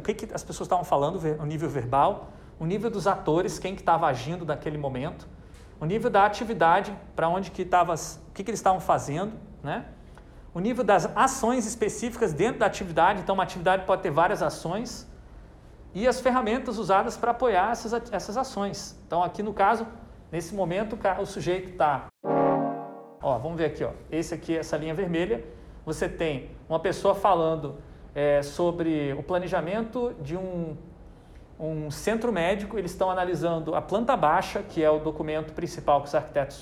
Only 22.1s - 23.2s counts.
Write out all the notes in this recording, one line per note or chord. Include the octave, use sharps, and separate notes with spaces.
D#3 G3 A#3 C#4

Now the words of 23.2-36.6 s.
ó, vamos ver aqui, ó, esse aqui, essa linha vermelha, você tem uma pessoa falando é, sobre o planejamento de um, um centro médico. Eles estão analisando a planta baixa, que é o documento principal que os arquitetos